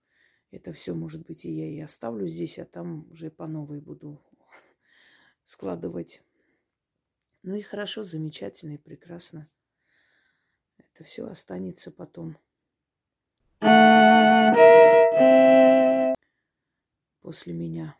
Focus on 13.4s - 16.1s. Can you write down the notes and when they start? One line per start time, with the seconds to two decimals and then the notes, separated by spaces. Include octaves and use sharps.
13.63 A3 F#5
14.55 A#4 E5
15.14 C4 E5